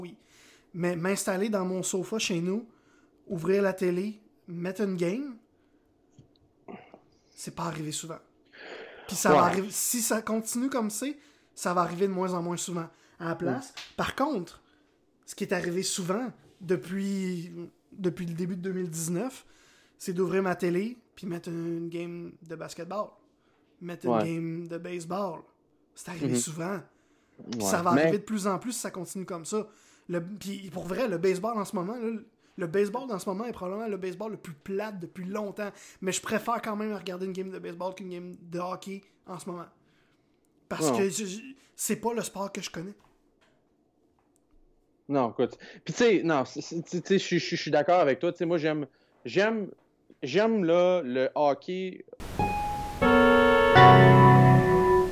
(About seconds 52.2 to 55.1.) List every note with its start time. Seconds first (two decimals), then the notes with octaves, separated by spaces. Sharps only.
52.39 G#5
53.02 B3 A4 A#4 C#5
53.75 G2 C3 E3 F#3 F#4 B5 A6